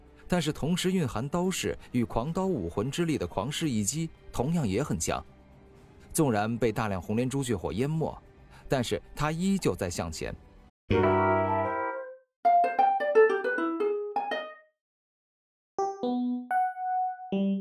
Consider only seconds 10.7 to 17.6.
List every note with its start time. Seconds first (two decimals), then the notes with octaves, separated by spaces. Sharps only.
10.90 G2 F#4 A#4
11.03 E4 G4 A#4 E5
11.47 A5
11.63 C5
12.45 F5
12.64 C5
12.79 G5
13.00 D5
13.15 A4
13.29 G4
13.44 B4
13.58 E4
13.80 G#4
14.16 G#5
14.31 D#5
15.78 G4
16.03 B3
16.51 F#5
17.32 G3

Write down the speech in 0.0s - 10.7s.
但是同时蕴含刀式与狂刀武魂之力的狂势一击同样也很强。纵然被大量红莲朱雀火淹没，但是他依旧在向前，